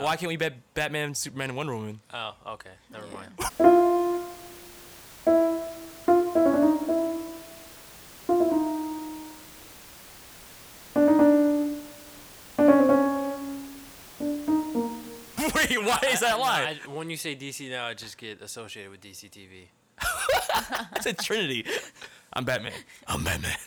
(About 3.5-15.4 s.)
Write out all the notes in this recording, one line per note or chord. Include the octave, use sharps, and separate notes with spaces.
E4
F4
E4
F4
E4
C#4
D4
D#4
E4
F4
E4
D#4
D4
D#4
D4
D4
C#4
C4
C#4
D4
D#4
A#3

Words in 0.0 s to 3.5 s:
Why can't we bet Batman, Superman, and Wonder Woman? Oh, okay. Never mind.